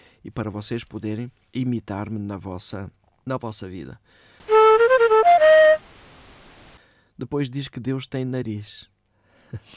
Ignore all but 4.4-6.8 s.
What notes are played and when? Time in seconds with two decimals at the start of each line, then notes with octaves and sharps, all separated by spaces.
4.49 A4
4.79 A#4
4.89 C5
4.99 A#4
5.09 A4
5.24 F5
5.39 D#5